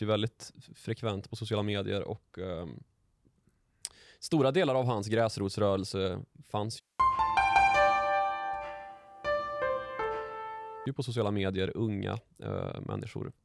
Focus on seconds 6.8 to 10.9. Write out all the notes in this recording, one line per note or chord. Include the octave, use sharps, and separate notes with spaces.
C6
A5
G5
G5
D5
D5
C5
A4